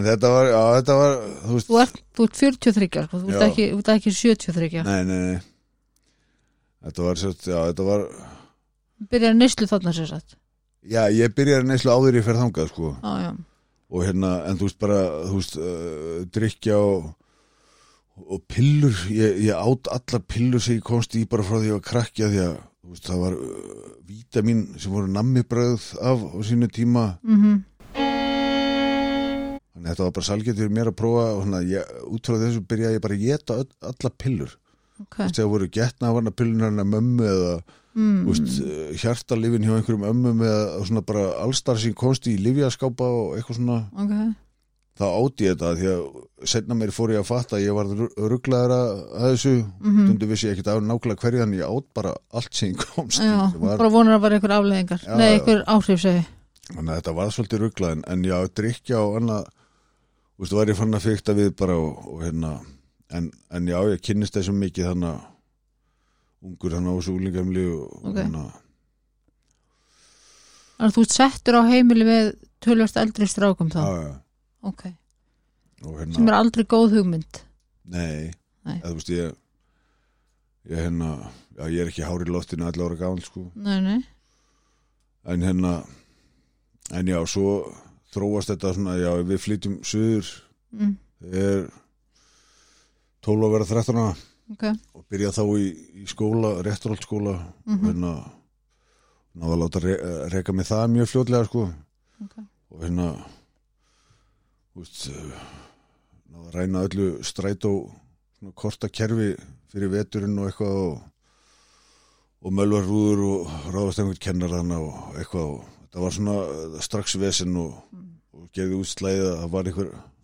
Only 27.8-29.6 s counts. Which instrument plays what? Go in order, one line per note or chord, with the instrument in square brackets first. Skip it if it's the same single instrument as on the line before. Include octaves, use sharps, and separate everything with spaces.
[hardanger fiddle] A#3 C#4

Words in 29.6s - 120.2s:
þannig að þetta var bara salgett fyrir mér að prófa og hérna, ég, út frá þessu byrjaði ég bara að geta allar pillur. Ok, þú veist, þegar voru getna af hana pillunar hennar mömmu eða mm, uh, hjartalifin hjá einhverjum ömmum eða svona bara allstar sem komst í livjaskápa og eitthvað svona. Ok. Þá átti ég þetta því að setna mér fór ég að fatta að ég var rugglaður að að þessu. Mhm. stundu vissi ég ekkert af nákvæmlega hverju þannig ég átt bara allt sem komst já, var, bara vonar að vera einhver afleðingar Já, nei, einhver áhrif segi þannig að þetta var svolítið rugglað en, en já, drikja og annað þú veist, var ég fann að fykta við bara og, og hérna en, en já, ég kynnist þessum mikið þannig að ungur þannig á þessu úlingamli og, og Ok. hérna. Þannig að þú settur á heimili með tölvast eldri strákum þá? Já, já, ok, og hérna sem er aldrei góð hugmynd? Nei, Nei. eða þú veist ég ég hérna, já, ég er ekki hári loftinu allar ára gáðan sko. Nei, nei, en hérna en já, svo þróast þetta svona, já, við flytjum suður mm, er 12 að vera 13 ára ok. Og byrja þá í, í skóla, rétturhaldsskóla og Mhm. hérna náða að láta re, reka mig það mjög fljótlega sko. Ok. og hérna eh, náða að ræna öllu strætó svona korta kerfi fyrir veturinn og eitthvað og, og mölvarrúður og ráðast einhvern kennar þarna og eitthvað og það var svona uh, strax vesen og, og gefið út slæðið að það var einhver